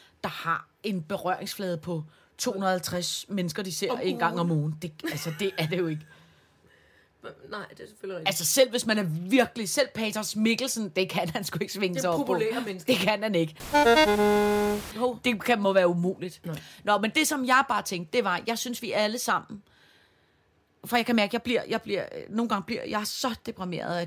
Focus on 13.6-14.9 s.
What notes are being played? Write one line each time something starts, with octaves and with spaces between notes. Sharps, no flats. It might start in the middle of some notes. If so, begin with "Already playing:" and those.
D4
A#3
D#4
G#3
G#3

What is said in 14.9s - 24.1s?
Jo. Det kan, må være umuligt. Nej. Nå, men det som jeg bare tænkte, det var, jeg synes vi alle sammen, for jeg kan mærke, jeg bliver, jeg bliver, nogle gange bliver jeg så deprimeret af